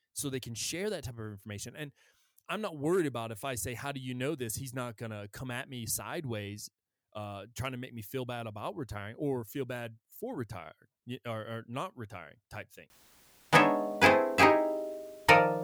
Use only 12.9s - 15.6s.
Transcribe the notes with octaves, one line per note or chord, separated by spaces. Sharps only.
G#3 B3 D4 D#4 C#5 E5
A3 C4 E4 G#4 B4
D#4 E4 G4 G#4 E5
D#3 F3 A4 A#4 D5 D#5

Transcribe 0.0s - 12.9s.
so they can share that type of information. And I'm not worried about if I say, "How do you know this?" He's not gonna come at me sideways uh, trying to make me feel bad about retiring or feel bad for retiring or, or not retiring type thing.